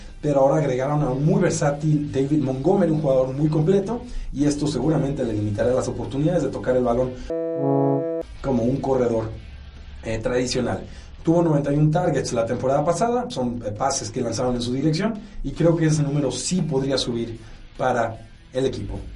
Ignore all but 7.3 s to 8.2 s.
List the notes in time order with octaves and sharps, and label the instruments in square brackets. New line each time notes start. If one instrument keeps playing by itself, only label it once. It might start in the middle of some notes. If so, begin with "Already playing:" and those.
Already playing: [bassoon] E3
[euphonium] C#3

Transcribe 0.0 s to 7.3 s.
pero ahora agregaron a un muy versátil David Montgomery, un jugador muy completo, y esto seguramente le limitará las oportunidades de tocar el balón